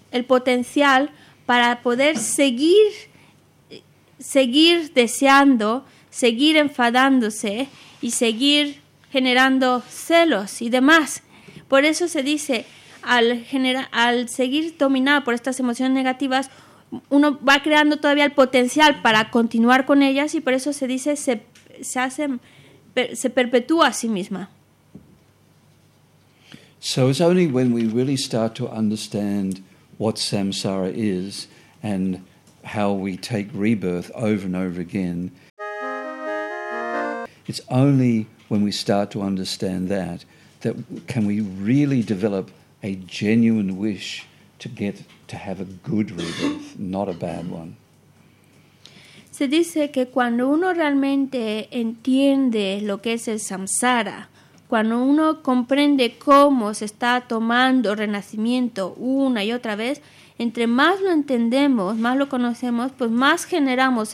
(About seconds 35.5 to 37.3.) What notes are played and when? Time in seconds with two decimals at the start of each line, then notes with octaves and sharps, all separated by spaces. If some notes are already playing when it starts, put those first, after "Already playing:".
35.59 G#4 D#5
35.82 C4
36.04 D#4
36.26 G#4
36.50 F4
36.72 A#3
36.93 D4 C5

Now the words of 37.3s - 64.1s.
it's only when we start to understand that that can we really develop a genuine wish to get to have a good rebirth, not a bad one. Se dice que cuando uno realmente entiende lo que es el samsara, cuando uno comprende cómo se está tomando renacimiento una y otra vez, entre más lo entendemos, más lo conocemos, pues más generamos